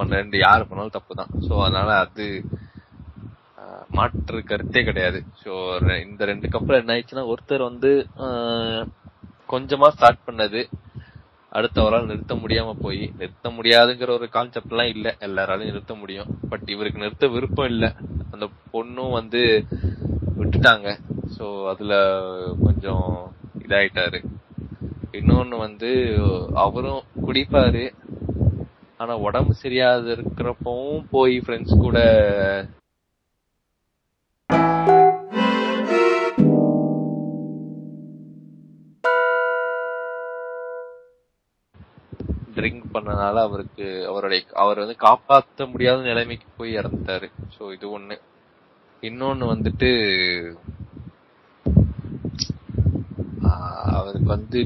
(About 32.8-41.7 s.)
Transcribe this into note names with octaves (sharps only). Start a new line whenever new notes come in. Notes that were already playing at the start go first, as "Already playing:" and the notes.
A1 E3 E4
G4 F#5
G3 A3 C4 B4 C5
F4 F#4 A#4 E5
D#3 G3 G#3 A#3 B3 D4
B4 E5 B5 F6 F#6